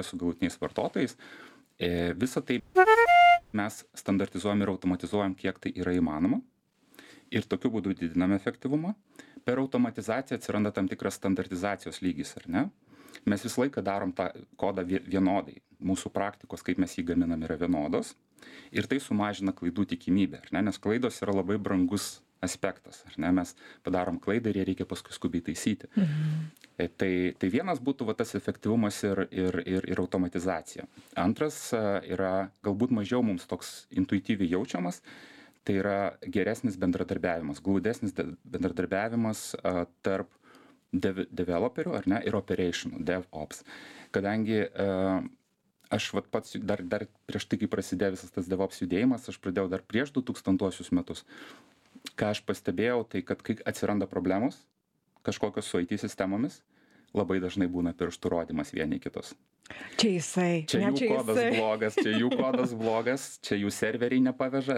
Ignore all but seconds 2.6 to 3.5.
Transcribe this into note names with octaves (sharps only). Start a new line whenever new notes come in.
F#4
A4
A#4
F5